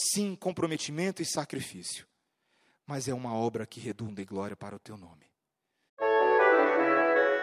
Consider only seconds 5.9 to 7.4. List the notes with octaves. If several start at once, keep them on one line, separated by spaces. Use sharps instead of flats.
A2 A4 C#5
F#3 B3 D4
A2 G4 B4
E4 G4
F#3 B3 D4
F#4
C#3 E4
E3 B3
C#3 F#4